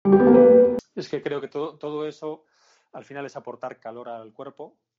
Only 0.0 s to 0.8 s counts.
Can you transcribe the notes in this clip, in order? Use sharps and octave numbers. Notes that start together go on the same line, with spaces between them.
G3
G4
B3
A#3
B4